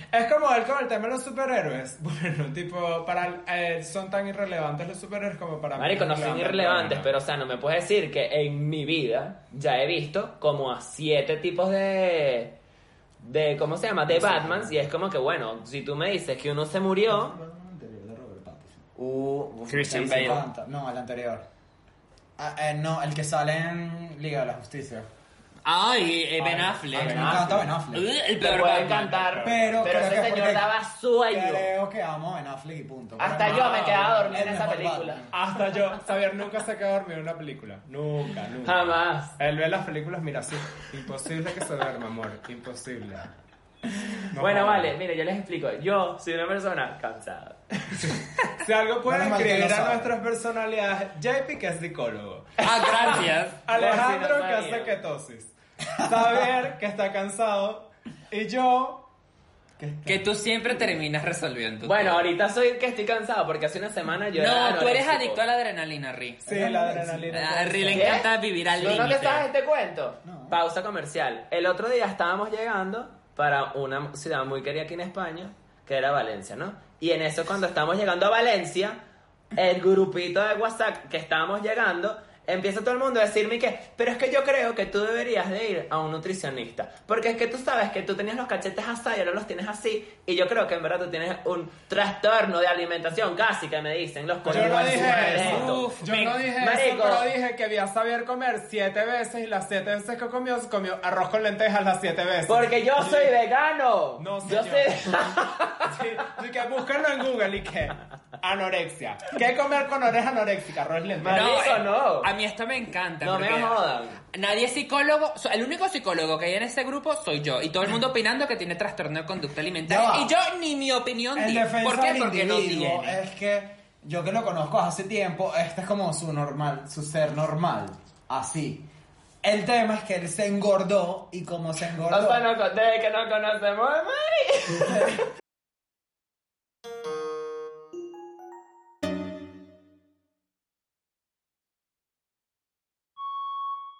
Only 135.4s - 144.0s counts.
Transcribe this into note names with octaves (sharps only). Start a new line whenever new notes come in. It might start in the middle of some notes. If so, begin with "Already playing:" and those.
A#3
D#3
F4
G#5
F#5
A#5
F#2 D4 D#5 A6
C#6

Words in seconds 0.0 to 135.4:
Es como él con el tema de los superhéroes. Bueno, tipo, para eh, son tan irrelevantes los superhéroes como para mí Marico, no son relevante irrelevantes, el pero o sea, no me puedes decir que en mi vida ya he visto como a siete tipos de. de ¿Cómo se llama? De Batman. Y es como que, bueno, si tú me dices que uno se murió. anterior de Robert Pattinson. Uh, Christian Bale. No, el anterior. Ah, eh, no, el que sale en Liga de la Justicia. Ay, eh, Ben Affleck. A mí me encanta. Ben Affleck. Uh, El Te peor puede Batman. encantar, Pero, creo ese es señor porque daba sueño. Creo que amo a Ben Affleck y punto. Hasta Pero yo me quedaba dormido el en esa mejor película. Batman. Hasta yo, Xavier nunca se queda dormido en una película. Nunca, nunca. Jamás. Él ve las películas, mira, así. Imposible que se duerma, amor. Imposible. No bueno, vale, mire, yo les explico. Yo soy una persona cansada. Si algo puede Menos mal que escribir lo a nuestras personalidades, JP que es psicólogo. Ah, gracias. Alejandro que hace ketosis. Xavier que está cansado. Y yo Que tú siempre terminas resolviendo. Bueno, todo. ahorita soy que estoy cansado porque hace una semana yo era No, tú eres adicto a la adrenalina, Ri. Sí, la adrenalina. A Ri le encanta vivir al ¿Tú no te límite. sabes este cuento? No. Pausa comercial. El otro día estábamos llegando para una ciudad muy querida aquí en España, que era Valencia, ¿no? Y en eso cuando estábamos llegando a Valencia, el grupito de WhatsApp que estábamos llegando empieza todo el mundo a decirme que, pero es que yo creo que tú deberías de ir a un nutricionista, porque es que tú sabes que tú tenías los cachetes así y ahora los tienes así, y yo creo que en verdad tú tienes un trastorno de alimentación, casi que me dicen los Yo no colegas dije eso. Uf, Yo me- no dije Marico. eso, pero dije que vi a Xavier comer siete veces y las siete veces que comió, comió arroz con lentejas las siete veces. Porque yo soy vegano. No, yo señor. soy... Sí, así que búsquenlo en Google y que anorexia. ¿Qué comer con oreja anoréxica? Arroz lentejas. Eh, no. A mí esto me encanta. No me jodan. Nadie es psicólogo. so- El único psicólogo que hay en ese grupo soy yo. Y todo el mundo opinando que tiene trastorno de conducta Ya alimentaria. va. Y yo ni mi opinión En di. defensa ¿Por qué? del Porque no individuo, tiene. es que yo que lo conozco hace tiempo, este es como su normal, su ser normal, así. El tema es que él se engordó y como se engordó... O sea, no, desde que no conocemos a Mari.